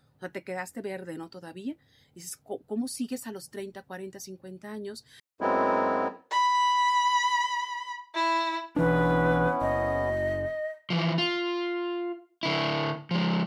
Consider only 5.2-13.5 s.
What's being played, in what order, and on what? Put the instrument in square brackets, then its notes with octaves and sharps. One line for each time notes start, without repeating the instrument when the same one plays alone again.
[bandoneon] F#2 F#3 G#3 B3 C4 E4
[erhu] B5
E4
[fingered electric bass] B1 E3 D4 [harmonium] B3 C#4 E4 [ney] B4
[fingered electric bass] F#1 [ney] D#5
[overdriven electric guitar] E3 F3
F4
D3 E4
F3 G#3